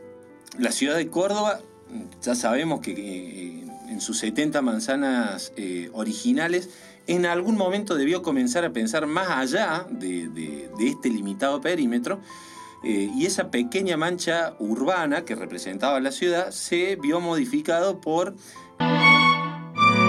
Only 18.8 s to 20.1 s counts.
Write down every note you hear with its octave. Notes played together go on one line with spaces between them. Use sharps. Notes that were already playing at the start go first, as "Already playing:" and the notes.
Already playing: E3 B3 D4
C#6
A2 F#3 B3 D6